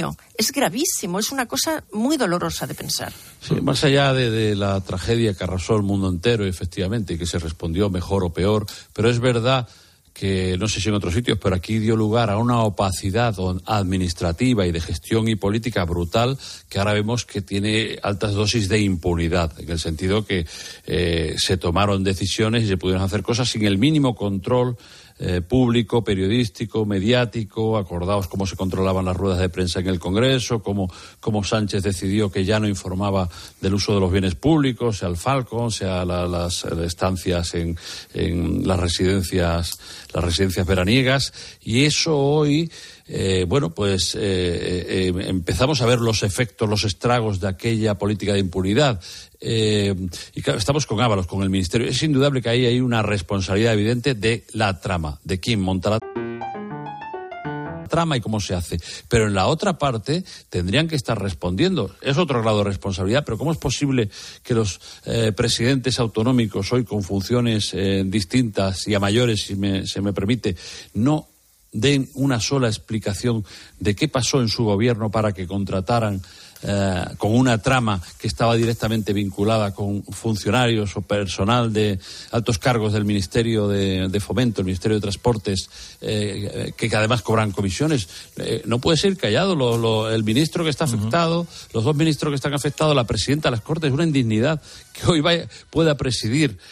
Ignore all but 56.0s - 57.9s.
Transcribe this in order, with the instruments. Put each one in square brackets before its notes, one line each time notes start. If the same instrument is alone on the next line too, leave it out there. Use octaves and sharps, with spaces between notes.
[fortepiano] G4
A#2
G5
G#3
D3
G#5
A5
F#4
F5
D3
E2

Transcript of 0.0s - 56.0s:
es gravísimo es una cosa muy dolorosa de pensar. Más allá de, la tragedia que arrasó el mundo entero, efectivamente, y que se respondió mejor o peor, pero es verdad que no sé si en otros sitios, pero aquí dio lugar a una opacidad administrativa y de gestión y política brutal que ahora vemos que tiene altas dosis de impunidad, en el sentido que eh, se tomaron decisiones y se pudieron hacer cosas sin el mínimo control eh, público, periodístico, mediático, acordaos cómo se controlaban las ruedas de prensa en el Congreso, cómo, cómo Sánchez decidió que ya no informaba del uso de los bienes públicos, sea el Falcon, sea la- las eh, estancias en, en las residencias, las residencias veraniegas, y eso hoy eh, bueno, pues eh, eh, empezamos a ver los efectos, los estragos de aquella política de impunidad. Y estamos con Ábalos, con el Ministerio. Es indudable que ahí hay una responsabilidad evidente de la trama, de quién monta la